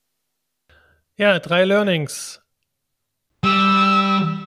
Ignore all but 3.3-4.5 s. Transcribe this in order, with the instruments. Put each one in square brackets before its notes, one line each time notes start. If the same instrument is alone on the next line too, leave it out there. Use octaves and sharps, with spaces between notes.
[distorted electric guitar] G3 [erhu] E6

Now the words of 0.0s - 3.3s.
Ja, drei Learnings.